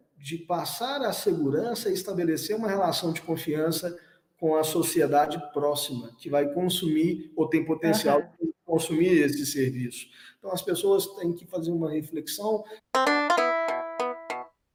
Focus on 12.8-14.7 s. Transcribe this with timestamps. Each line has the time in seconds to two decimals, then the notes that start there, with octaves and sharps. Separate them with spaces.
12.95 C4
13.07 B2 D4
13.30 F4
13.37 B3 E4
13.68 B2
14.00 B3
14.30 B2